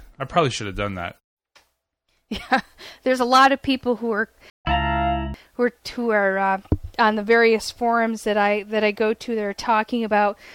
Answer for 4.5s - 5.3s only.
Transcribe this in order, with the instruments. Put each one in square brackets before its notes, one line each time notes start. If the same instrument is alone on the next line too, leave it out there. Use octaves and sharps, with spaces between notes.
[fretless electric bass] C#2 [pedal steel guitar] E4 A5 A#5 [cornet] F5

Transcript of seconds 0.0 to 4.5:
I probably should have done that. Yeah, there's a lot of people who are